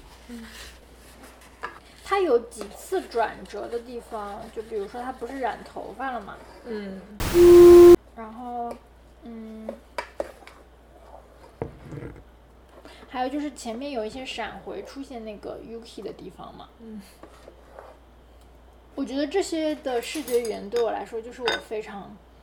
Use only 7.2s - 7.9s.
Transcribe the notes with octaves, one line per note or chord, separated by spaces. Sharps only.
F4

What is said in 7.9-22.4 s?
然后，嗯，还有就是前面有一些闪回出现那个 Yuki 的地方嘛。嗯。我觉得这些的视觉语言对我来说，就是我非常